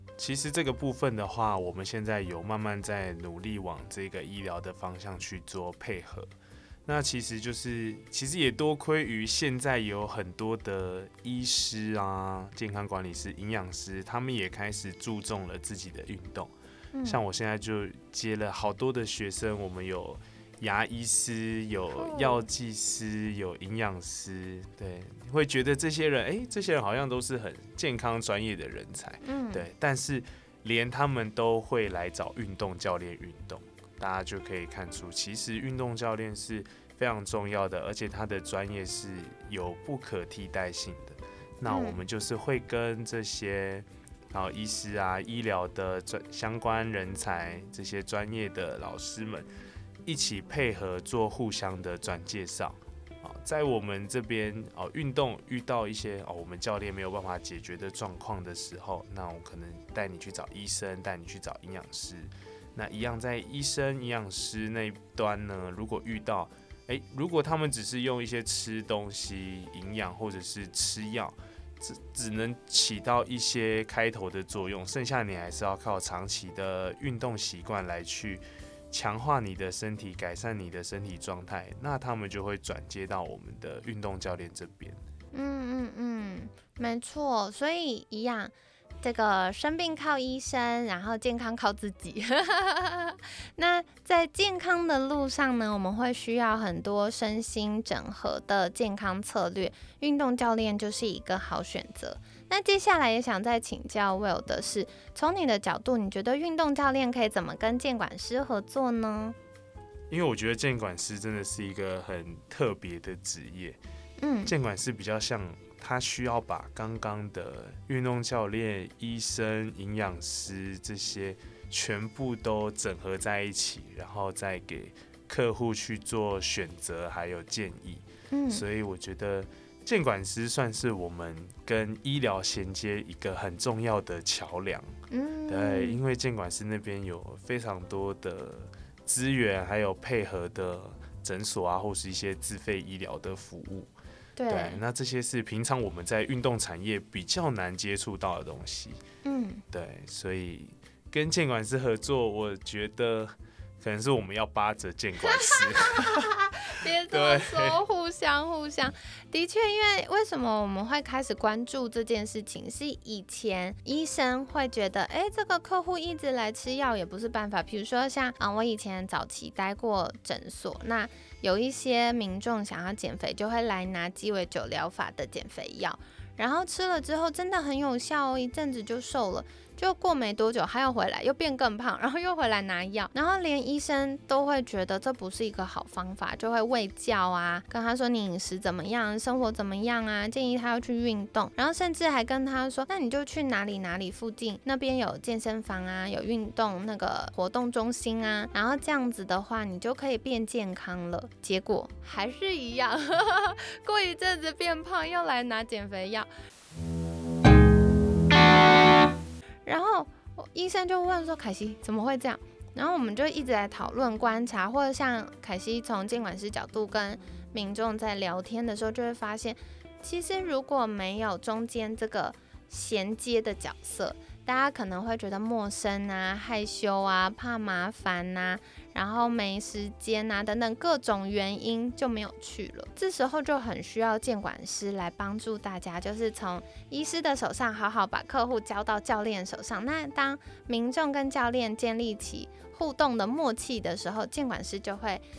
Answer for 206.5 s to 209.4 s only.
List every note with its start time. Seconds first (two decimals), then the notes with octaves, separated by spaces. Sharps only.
206.75 E2
207.45 C#2 A#2 G#3 D#4 G5
208.32 D4 F#4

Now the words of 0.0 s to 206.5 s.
其实这个部分的话，我们现在有慢慢在努力往这个医疗的方向去做配合。那其实就是，其实也多亏于现在有很多的医师啊、健康管理师、营养师，他们也开始注重了自己的运动。像我现在就接了好多的学生，我们有牙医师、有药剂师、有营养师，对，会觉得这些人，哎，这些人好像都是很健康专业的人才，嗯，对，但是连他们都会来找运动教练运动。大家就可以看出，其实运动教练是非常重要的，而且他的专业是有不可替代性的。那我们就是会跟这些，然后医师啊、医疗的专相关人才、这些专业的老师们一起配合做互相的转介绍。啊，在我们这边哦，运动遇到一些哦，我们教练没有办法解决的状况的时候，那我可能带你去找医生，带你去找营养师。那一样在医生、营养师那一端呢？如果遇到，诶，如果他们只是用一些吃东西、营养或者是吃药，只只能起到一些开头的作用，剩下你还是要靠长期的运动习惯来去强化你的身体，改善你的身体状态。那他们就会转接到我们的运动教练这边。嗯嗯嗯，没错，所以一样。这个生病靠医生，然后健康靠自己。那在健康的路上呢，我们会需要很多身心整合的健康策略，运动教练就是一个好选择。那接下来也想再请教 Will 的是，从你的角度，你觉得运动教练可以怎么跟监管师合作呢？因为我觉得监管师真的是一个很特别的职业。嗯，监管师比较像。他需要把刚刚的运动教练、医生、营养师这些全部都整合在一起，然后再给客户去做选择还有建议。嗯，所以我觉得监管师算是我们跟医疗衔接一个很重要的桥梁。嗯，对，因为监管师那边有非常多的资源，还有配合的诊所啊，或是一些自费医疗的服务。对，那这些是平常我们在运动产业比较难接触到的东西。嗯，对，所以跟监管师合作，我觉得可能是我们要扒着监管师。别这么说，互相互相，的确，因为为什么我们会开始关注这件事情？是以前医生会觉得，哎，这个客户一直来吃药也不是办法。比如说像啊，我以前早期待过诊所，那有一些民众想要减肥，就会来拿鸡尾酒疗法的减肥药。然后吃了之后真的很有效哦，一阵子就瘦了。就过没多久，他又回来，又变更胖，然后又回来拿药，然后连医生都会觉得这不是一个好方法，就会喂教啊，跟他说你饮食怎么样，生活怎么样啊，建议他要去运动，然后甚至还跟他说，那你就去哪里哪里附近那边有健身房啊，有运动那个活动中心啊，然后这样子的话，你就可以变健康了。结果还是一样，过一阵子变胖，又来拿减肥药。